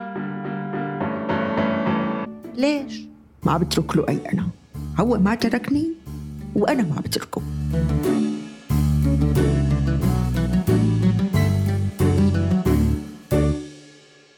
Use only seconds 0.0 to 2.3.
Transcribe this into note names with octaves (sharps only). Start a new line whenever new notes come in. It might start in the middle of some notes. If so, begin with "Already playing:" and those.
Already playing: G3 A#3
D3 G3 A#3
D3 G3 A#3
D3 G3 A#3
G2 E3 A3 C#4
G2 E3 A3 C#4
G2 E3 A3 C#4
G2 E3 A3 C#4